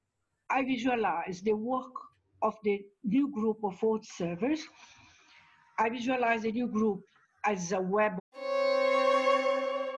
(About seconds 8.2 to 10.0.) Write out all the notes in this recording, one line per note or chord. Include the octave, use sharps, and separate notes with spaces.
C4 C#5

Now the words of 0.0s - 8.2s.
I visualize the work of the new group of world servers. I visualize the new group as a web